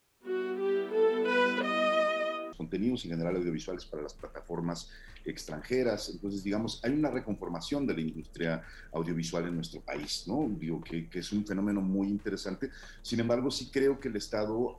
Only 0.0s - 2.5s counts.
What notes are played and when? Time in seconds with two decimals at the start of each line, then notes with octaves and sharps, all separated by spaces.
0.25 G3 B3 E4 F#4
0.59 G4
0.93 A4
1.28 B4
1.63 D#5